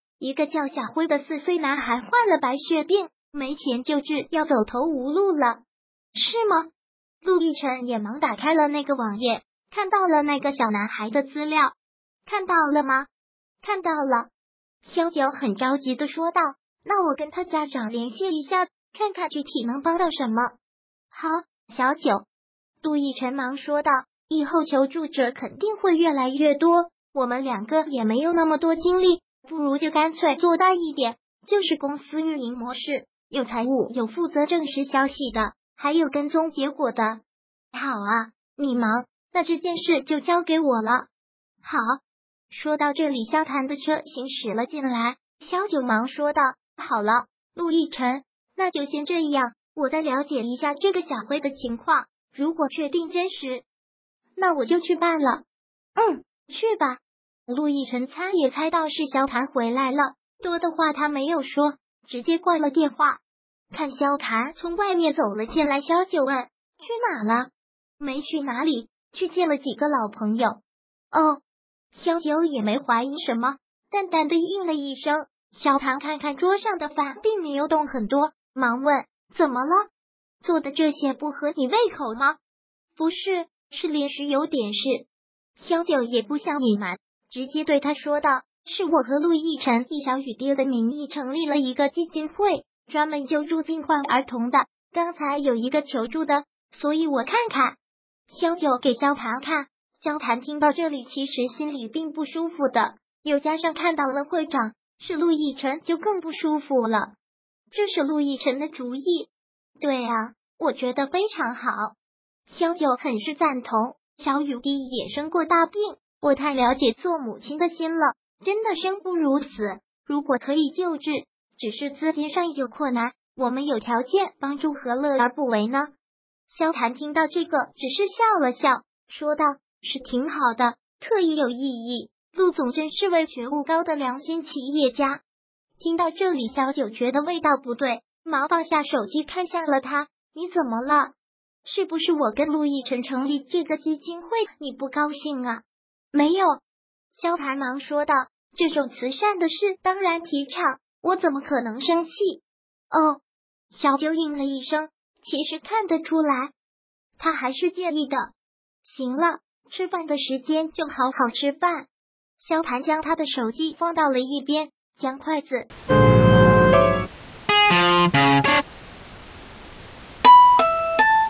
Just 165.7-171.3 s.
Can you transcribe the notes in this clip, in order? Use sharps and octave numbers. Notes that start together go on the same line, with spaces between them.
A#1 G#2 D3 F#3 G#3 C5
C#5 E5 D6
G#4
F3
C#3
D4 C#5
B5
E5
A5